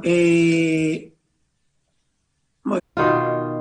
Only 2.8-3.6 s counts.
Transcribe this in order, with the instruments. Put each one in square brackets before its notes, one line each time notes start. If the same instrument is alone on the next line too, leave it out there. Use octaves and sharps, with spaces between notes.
[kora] B2 D#3 F4